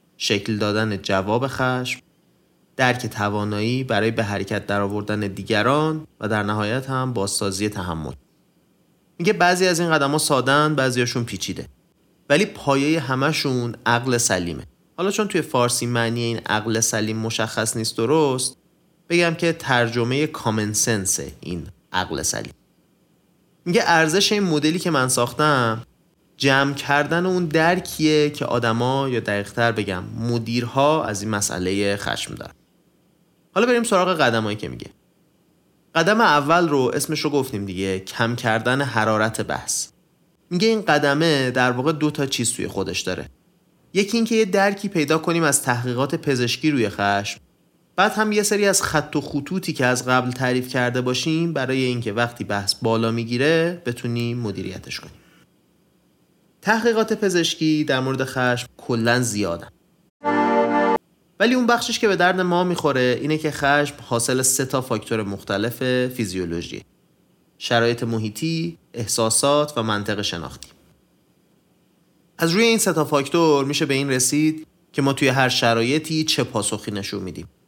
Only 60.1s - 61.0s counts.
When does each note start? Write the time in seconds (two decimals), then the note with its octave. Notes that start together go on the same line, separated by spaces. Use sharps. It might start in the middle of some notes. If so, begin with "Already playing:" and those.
60.23 A#2 G3 A#3 D4
60.65 A#2 G3 A#3 D4